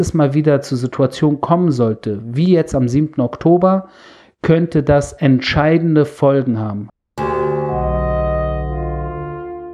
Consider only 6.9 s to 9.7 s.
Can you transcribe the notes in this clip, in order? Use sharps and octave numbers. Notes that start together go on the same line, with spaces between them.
D2 G4 G#5
B1 D#5 F#5
F4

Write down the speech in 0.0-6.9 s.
es mal wieder zur Situation kommen sollte, wie jetzt am 7. Oktober, könnte das entscheidende Folgen haben,